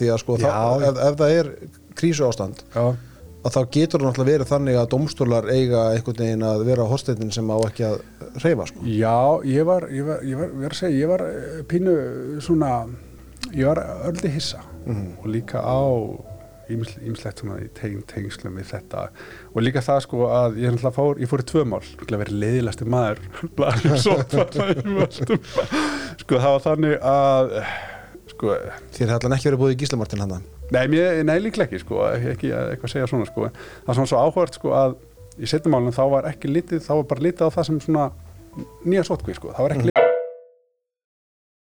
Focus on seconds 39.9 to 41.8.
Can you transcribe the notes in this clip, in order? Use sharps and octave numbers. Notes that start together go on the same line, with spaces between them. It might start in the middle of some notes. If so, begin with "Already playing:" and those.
A#4 B4 D5 E5 F5